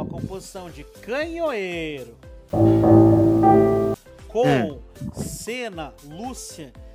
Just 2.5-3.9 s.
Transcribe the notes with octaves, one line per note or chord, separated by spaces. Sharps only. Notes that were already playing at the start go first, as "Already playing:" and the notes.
A1
A1
A1
A2 G4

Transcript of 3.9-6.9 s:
com uhum. Senna, Lúcia